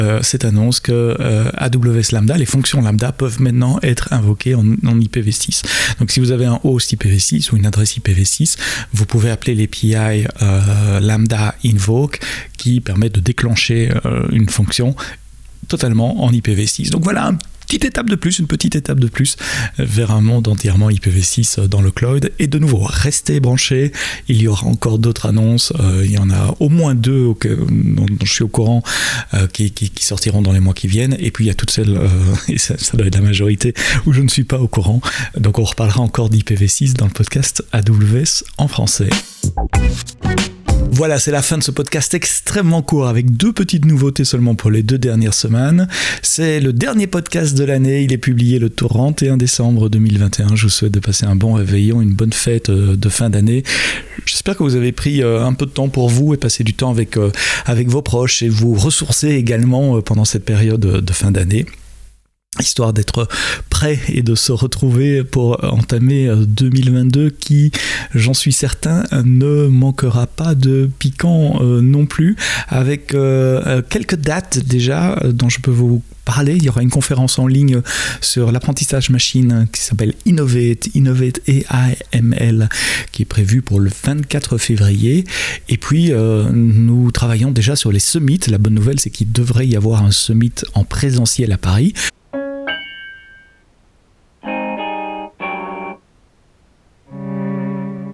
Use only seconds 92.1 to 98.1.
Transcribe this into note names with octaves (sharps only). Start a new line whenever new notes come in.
C#4
G6 C#7 F7 F#7
F2 G#2 C4 D#4
G3 D#4 G#4
G2 F#3 G3 G4 C#5
C#3 G3